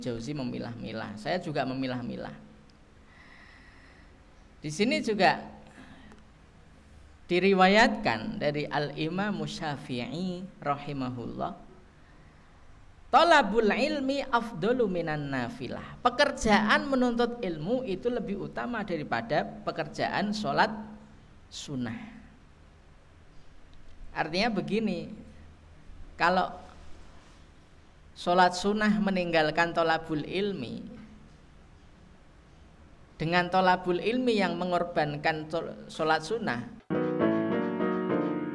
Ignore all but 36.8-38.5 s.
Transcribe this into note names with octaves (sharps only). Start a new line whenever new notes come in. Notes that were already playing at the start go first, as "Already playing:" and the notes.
D#3 F#3 B3
A2 E3 A3 C#4 E4
F#3 A#3 D4
F#3 A#3 D#4
D3 F3 A#3 D#4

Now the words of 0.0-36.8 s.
Jauzi memilah-milah. Saya juga memilah-milah. Di sini juga diriwayatkan dari Al-Imam Syafi'i rahimahullah Talabul ilmi afdalu minan nafilah. Pekerjaan menuntut ilmu itu lebih utama daripada pekerjaan sholat sunnah. Artinya begini, kalau sholat sunnah meninggalkan tolabul ilmi. Dengan tolabul ilmi yang mengorbankan sholat sunnah